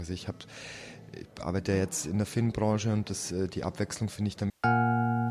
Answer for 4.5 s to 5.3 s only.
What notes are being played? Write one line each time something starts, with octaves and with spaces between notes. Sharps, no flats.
A#2 A#3 F#5 G#5 F6